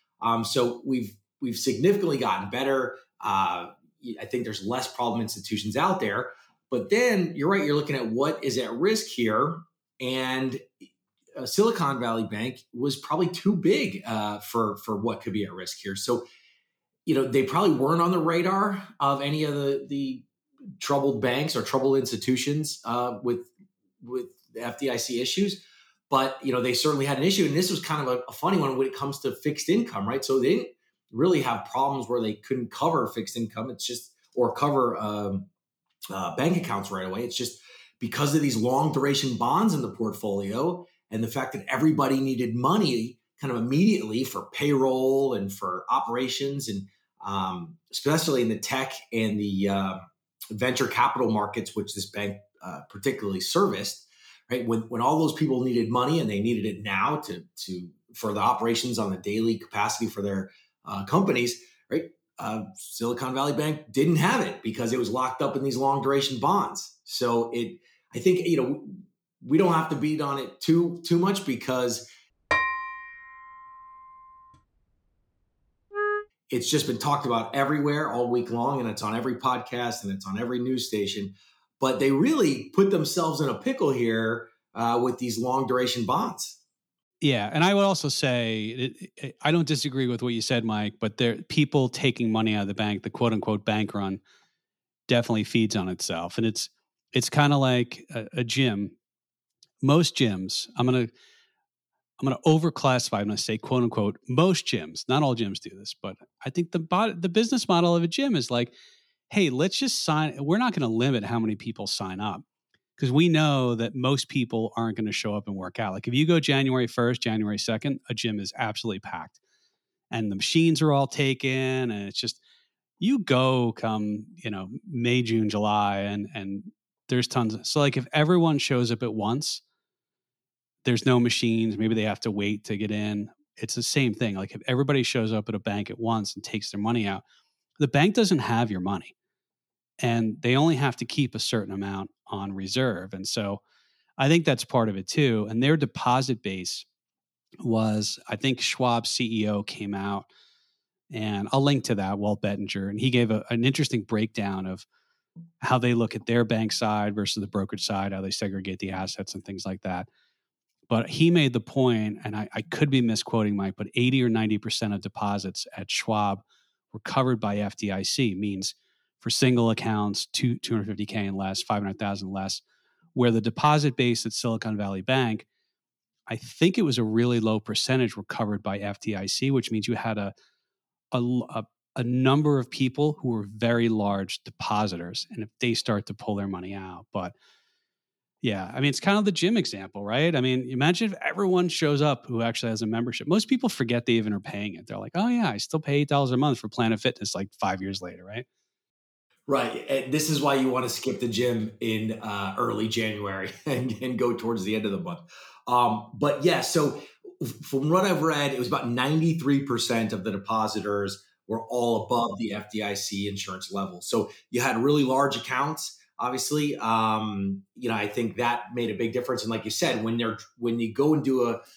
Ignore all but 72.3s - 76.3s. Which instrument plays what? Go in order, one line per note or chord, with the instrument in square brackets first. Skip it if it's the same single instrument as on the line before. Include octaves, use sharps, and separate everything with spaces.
[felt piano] C6 A#6 D7
[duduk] G#4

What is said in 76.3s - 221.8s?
it's just been talked about everywhere all week long, and it's on every podcast and it's on every news station. But they really put themselves in a pickle here uh, with these long duration bonds. Yeah, and I would also say I don't disagree with what you said, Mike. But there, people taking money out of the bank, the quote unquote bank run definitely feeds on itself. And it's it's kind of like a, a, gym. Most gyms, I'm gonna I'm gonna overclassify. I'm gonna say quote unquote most gyms. Not all gyms do this, but I think the the business model of a gym is like, hey, let's just sign. We're not to limit how many people sign up because we know that most people aren't going to show up and work out. Like if you go January 1st, January 2nd, a gym is absolutely packed. And the machines are all taken and it's just you go come you know may june july and and there's tons of, so like if everyone shows up at once there's no machines maybe they have to wait to get in. It's the same thing like if everybody shows up at a bank at once and takes their money out the bank doesn't have your money. And they only have to keep a certain amount on reserve and so i think that's part of it too and their deposit base was i think Schwab ceo came out and I'll link to that, Walt Bettinger. And he gave a, an interesting breakdown of how they look at their bank side versus the brokerage side, how they segregate the assets and things like that. But he made the point, and I, I could be misquoting Mike, but 80 or 90% of deposits at Schwab were covered by FDIC, means for single accounts, two, 250K and less, 500,000 less, where the deposit base at Silicon Valley Bank, I think it was a really low percentage were covered by FDIC, which means you had a a, a, a number of people who are very large depositors, and if they start to pull their money out, but yeah, I mean, it's kind of the gym example, right? I mean, imagine if everyone shows up who actually has a membership. Most people forget they even are paying it. They're like, oh, yeah, I still pay $8 a month for Planet Fitness like five years later, right? Right. This is why you want to skip the gym in uh, early January and, and, go towards the end of the month. Um, but yeah, so from what I've read, it was about 93% of the depositors were all above the FDIC insurance level. So you had really large accounts. Obviously, um, you know, I think that made a big difference. And like you said, when they're when you go and do a,